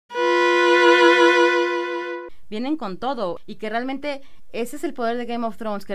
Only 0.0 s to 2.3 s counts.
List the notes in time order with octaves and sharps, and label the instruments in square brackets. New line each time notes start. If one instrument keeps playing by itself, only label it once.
[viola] F4 B4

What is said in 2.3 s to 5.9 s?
vienen con todo y que realmente ese es el poder de Game of Thrones, que